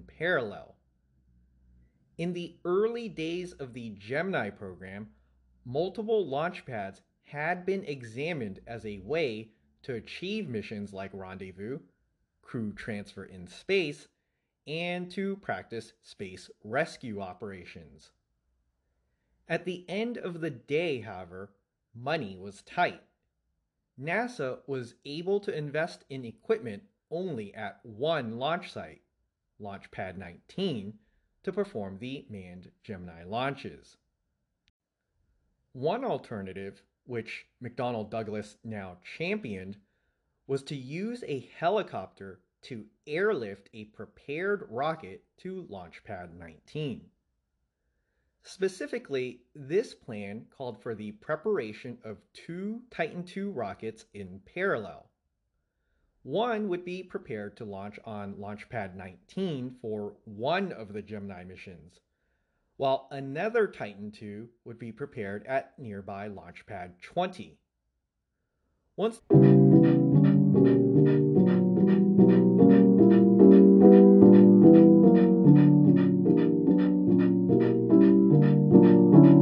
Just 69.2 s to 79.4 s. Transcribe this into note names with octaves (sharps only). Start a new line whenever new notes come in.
C#3 G3 B3 E4 G4
C#3 E3 B3 E4
D3 G3 C#4
B2 A#3 C#4 G4
D3 A#3 D4 G4
A#2 F#3 B3
E3 G3 B3 F#4
B2 F#3 B3 E4 G4
B2 G3 A#3 C#4 G4
A#2 G3 A#3 E4
G3 A#3 C#4 E4 G4
G3 B3 E4 G4
A#2 G3 B3 D4
E3 G3 B3 E4
F#3 A#3 E4
D3 F#3 B3 D4
A#2 F#3 C#4
E3 A#3 D4 G4
F#3 B3 D4
A#2 F#3 C#4
B2 A#3 E4 G4
G3 C#4 E4 G4
D3 G3 A#3
A#2 F#3 A#3 D4
D3 F#3 C#4 E4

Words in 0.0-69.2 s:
parallel. In the early days of the Gemini program, multiple launch pads had been examined as a way to achieve missions like Rendezvous, crew transfer in space and to practice space rescue operations. At the end of the day, however, money was tight. NASA was able to invest in equipment only at one launch site, Launch Pad 19, to perform the manned Gemini launches. One alternative, which McDonnell Douglas now championed, was to use a helicopter to airlift a prepared rocket to Launch Pad 19. Specifically, this plan called for the preparation of two Titan II rockets in parallel. One would be prepared to launch on Launch Pad 19 for one of the Gemini missions, while another Titan II would be prepared at nearby Launch Pad 20. Once